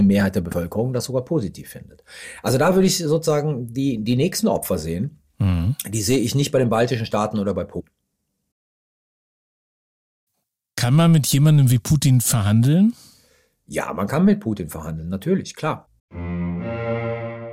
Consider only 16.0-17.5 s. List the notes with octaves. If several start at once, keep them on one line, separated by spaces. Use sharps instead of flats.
F2
A#2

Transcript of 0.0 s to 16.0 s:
Mehrheit der Bevölkerung das sogar positiv findet. Also da würde ich sozusagen die, die nächsten Opfer sehen. Mhm. Die sehe ich nicht bei den baltischen Staaten oder bei Polen. Kann man mit jemandem wie Putin verhandeln? Ja, man kann mit Putin verhandeln, natürlich, klar.